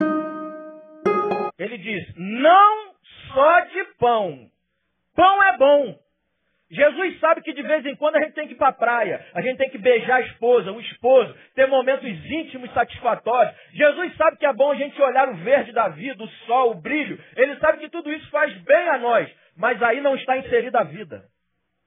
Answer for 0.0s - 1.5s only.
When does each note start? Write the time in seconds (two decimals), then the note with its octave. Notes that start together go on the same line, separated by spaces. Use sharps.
0.01 D#4
1.06 G#4
1.31 G#5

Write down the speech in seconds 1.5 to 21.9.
Ele diz, não só de pão. Pão é bom. Jesus sabe que de vez em quando a gente tem que ir para a praia, a gente tem que beijar a esposa, o esposo, ter momentos íntimos satisfatórios. Jesus sabe que é bom a gente olhar o verde da vida, o sol, o brilho. Ele sabe que tudo isso faz bem a nós, mas aí não está inserida a vida.